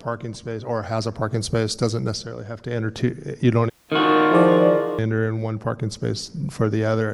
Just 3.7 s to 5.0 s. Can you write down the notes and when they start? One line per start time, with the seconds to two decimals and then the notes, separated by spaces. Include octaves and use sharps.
3.92 D#3 F4 F#4 A#4
4.32 F3 E4 G#4 D5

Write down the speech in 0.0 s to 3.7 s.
parking space or has a parking space doesn't necessarily have to enter two, you don't